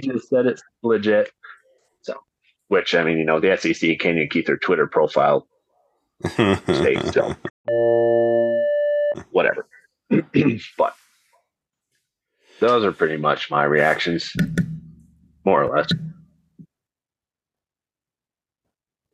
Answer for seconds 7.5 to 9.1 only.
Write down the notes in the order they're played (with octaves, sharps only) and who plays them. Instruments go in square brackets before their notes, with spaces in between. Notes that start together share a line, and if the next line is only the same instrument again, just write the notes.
[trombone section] A#2 [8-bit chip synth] D5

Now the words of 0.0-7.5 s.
just said it's legit which I mean, you know, the SEC can't even keep their Twitter profile safe, so